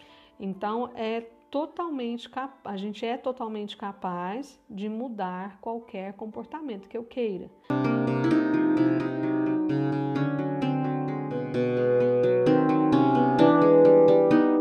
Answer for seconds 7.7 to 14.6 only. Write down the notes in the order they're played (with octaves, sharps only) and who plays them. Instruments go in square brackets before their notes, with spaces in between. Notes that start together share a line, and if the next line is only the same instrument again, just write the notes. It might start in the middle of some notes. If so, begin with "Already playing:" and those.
Already playing: [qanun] C3 G3 D4
A#3
C3
E4
C3 D#4
F3
C3 E4
C3 D#4
F#3
F#3
C#3
C#3
D3 C#4
F#3
D3 C4
F#3
G#3
B2
B2
G#3
B3
F#3
D#3 C4
F#3
C3 C#4
B3
E3 D4
G#3
G3
G3
B3 D#4